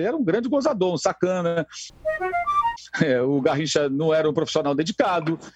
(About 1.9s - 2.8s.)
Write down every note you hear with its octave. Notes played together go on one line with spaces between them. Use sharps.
D#5
F#4
F5
D6
A#5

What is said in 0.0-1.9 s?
Ele era um grande gozador, um sacana.